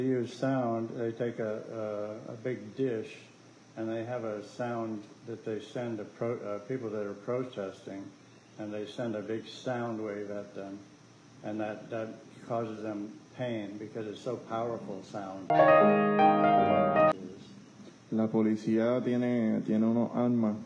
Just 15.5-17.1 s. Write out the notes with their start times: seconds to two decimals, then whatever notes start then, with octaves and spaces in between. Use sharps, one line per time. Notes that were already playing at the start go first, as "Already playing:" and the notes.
Already playing: D#3 F5
15.59 C#5
15.68 D#5
15.81 G#3
16.19 D#3 G5
16.44 F5
16.57 G2
16.70 C#5
16.95 D#3 D#5